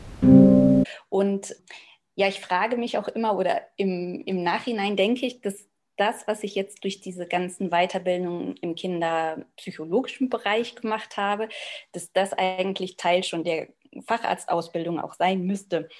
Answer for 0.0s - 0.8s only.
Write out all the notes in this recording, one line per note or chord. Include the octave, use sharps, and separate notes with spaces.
C#3 G3 C4